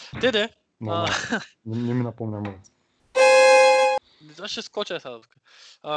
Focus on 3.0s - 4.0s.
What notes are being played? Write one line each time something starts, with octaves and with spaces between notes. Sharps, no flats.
C5 G#5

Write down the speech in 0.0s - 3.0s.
Те де, Но, А. не, не ми напомня много.